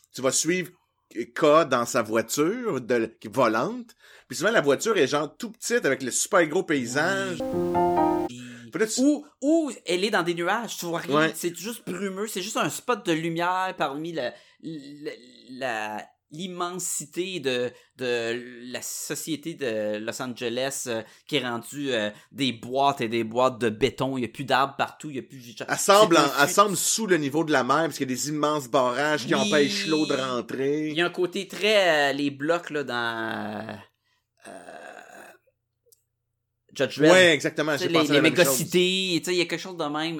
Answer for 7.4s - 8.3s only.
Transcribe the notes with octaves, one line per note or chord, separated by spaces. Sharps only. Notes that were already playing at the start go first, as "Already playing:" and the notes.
Already playing: C4 D#4 C5
F3
F3 F5 A5
D#4 G5 A#5